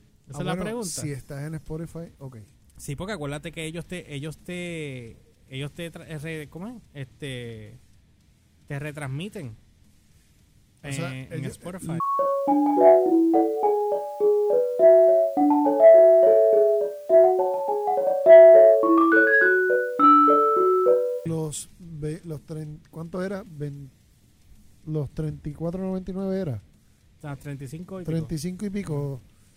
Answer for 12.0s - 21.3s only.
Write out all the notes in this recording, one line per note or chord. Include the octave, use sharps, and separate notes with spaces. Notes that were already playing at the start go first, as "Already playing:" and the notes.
Already playing: C#6
C#5
D4 G#5
G#5
F#4 B4 D5 E5
F#5
E4
A4 D5 F#5
G#4 G#5
D5
G#4
B4 D5
F#4 E5
C#5
D4 F#5
A5
A4 C#5 G#5
E5
F#4
A4 C#5
G#4
D5
F#4 E5
F#5
C#5 A5
A5
G#4 G#5
F#5
C#5
D5
F#4 E5
A4 C#5
E4 C#6
D6
A4 C#5 F#6
G#6
F#4 F#6
B4 D5
D4 E6
A4 D5
F#4
B4 D5